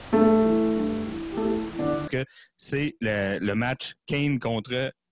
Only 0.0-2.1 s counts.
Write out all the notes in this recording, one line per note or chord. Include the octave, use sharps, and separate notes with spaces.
G2 A3 A4
E3
G2
E3
G4
A2 A3 A4
E3
D3 D4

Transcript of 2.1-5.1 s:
que c'est le, match Kane contre